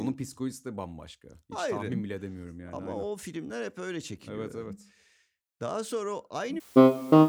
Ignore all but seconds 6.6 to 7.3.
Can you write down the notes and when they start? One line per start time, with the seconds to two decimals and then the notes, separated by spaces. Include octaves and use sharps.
6.76 C3
7.12 D#3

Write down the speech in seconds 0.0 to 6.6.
Onun psikolojisi de bambaşka. Hiç Ayrı. tahmin bile edemiyorum yani. ama aynen. o filmler hep öyle çekiliyor. Evet evet. Daha sonra aynı